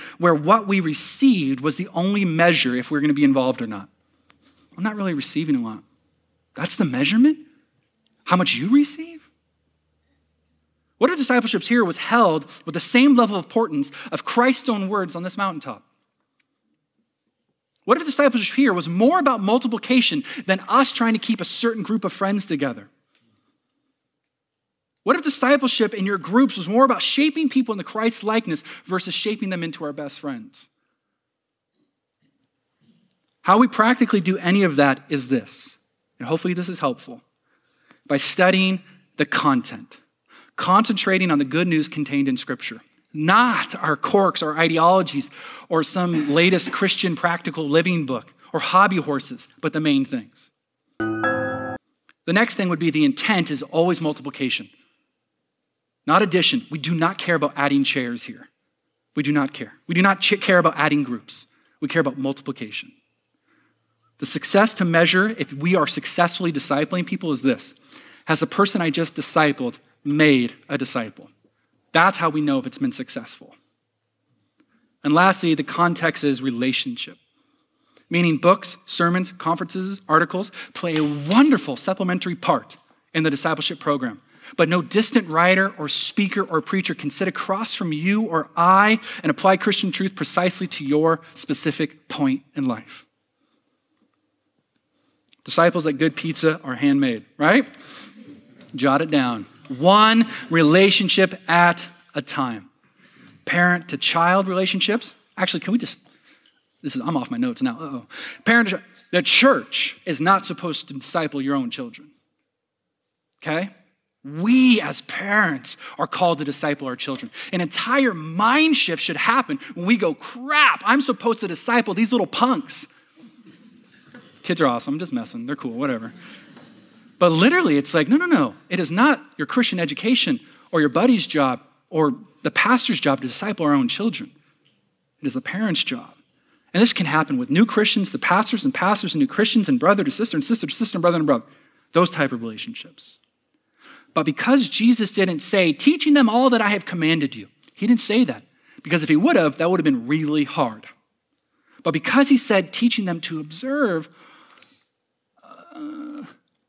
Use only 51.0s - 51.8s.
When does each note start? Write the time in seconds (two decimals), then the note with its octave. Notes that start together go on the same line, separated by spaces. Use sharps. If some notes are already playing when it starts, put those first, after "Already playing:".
Already playing: A2 D#6 F#6
51.23 C4 E6 G#6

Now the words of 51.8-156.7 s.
The next thing would be the intent is always multiplication, not addition. We do not care about adding chairs here. We do not care. We do not care about adding groups. We care about multiplication. The success to measure if we are successfully discipling people is this Has the person I just discipled made a disciple? That's how we know if it's been successful. And lastly, the context is relationship, meaning books, sermons, conferences, articles play a wonderful supplementary part in the discipleship program. But no distant writer or speaker or preacher can sit across from you or I and apply Christian truth precisely to your specific point in life. Disciples like good pizza are handmade, right? Jot it down. One relationship at a time parent to child relationships. Actually, can we just, this is, I'm off my notes now. oh. Parent to the church is not supposed to disciple your own children. Okay? We as parents are called to disciple our children. An entire mind shift should happen when we go, crap, I'm supposed to disciple these little punks. Kids are awesome, I'm just messing. They're cool, whatever. But literally, it's like, no, no, no. It is not your Christian education or your buddy's job or the pastor's job to disciple our own children. It is the parent's job. And this can happen with new Christians, the pastors and pastors and new Christians, and brother to sister and sister to sister and brother and brother. Those type of relationships. But because Jesus didn't say, teaching them all that I have commanded you, he didn't say that. Because if he would have, that would have been really hard. But because he said, teaching them to observe, uh,